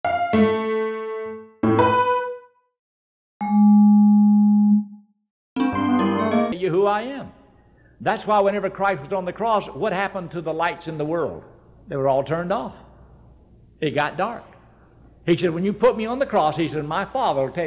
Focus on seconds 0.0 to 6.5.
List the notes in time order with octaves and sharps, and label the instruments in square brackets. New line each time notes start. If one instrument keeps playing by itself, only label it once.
[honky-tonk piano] F5
A3
A2
B4
[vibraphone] G#3
[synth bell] C4 D4
[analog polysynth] G2 C6
[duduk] B3
[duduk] G3 [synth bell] E4 A#4
[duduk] A3 [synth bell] G#4
[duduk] A#3 [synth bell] D#5